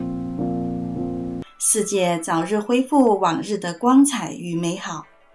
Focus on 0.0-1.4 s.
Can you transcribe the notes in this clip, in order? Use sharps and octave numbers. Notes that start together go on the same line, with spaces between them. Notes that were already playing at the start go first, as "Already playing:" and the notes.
Already playing: A#2 F3 C4
A#2 F3 C4
A#2 F3 C4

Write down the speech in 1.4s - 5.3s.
世界早日恢复往日的光彩与美好。